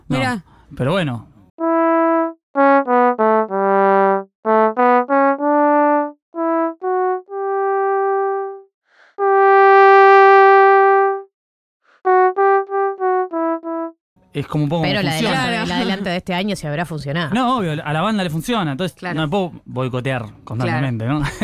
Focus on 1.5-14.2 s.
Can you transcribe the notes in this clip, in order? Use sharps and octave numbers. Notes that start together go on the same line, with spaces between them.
E4
C#4
B3
A3
G3
A3
B3
C#4
D4
E4
F#4
G4
G4
F#4
G4
G4
F#4
E4
E4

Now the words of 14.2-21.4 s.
es como un poco Pero el funciona. adelanto, el adelanto de este año se habrá funcionado. No, obvio, a la banda le funciona, entonces no me puedo boicotear constantemente, ¿no?